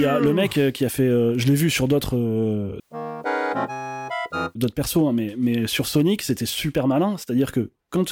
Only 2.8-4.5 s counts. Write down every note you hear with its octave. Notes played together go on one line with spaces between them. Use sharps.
D#3 A#3
C#4 D#4 G#4 A#4 B4 F#5
B2 F3 A3 C4 C#4
C3 G#5
E5 F5 B5
F2 E3 D#6 F6